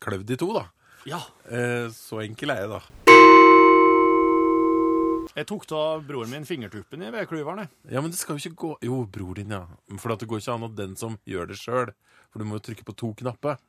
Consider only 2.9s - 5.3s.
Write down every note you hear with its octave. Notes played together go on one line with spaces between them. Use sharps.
E4 F#4 A#4 C6 C#7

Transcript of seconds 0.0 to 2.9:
kløvd i to, da. Ja. Eh, så enkel er jeg, da.